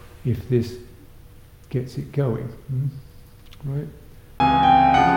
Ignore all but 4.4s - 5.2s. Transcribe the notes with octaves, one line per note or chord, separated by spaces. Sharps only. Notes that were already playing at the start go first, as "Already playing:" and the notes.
Already playing: C#2 C3 E3 G#5
G5
C#3 F3 F#5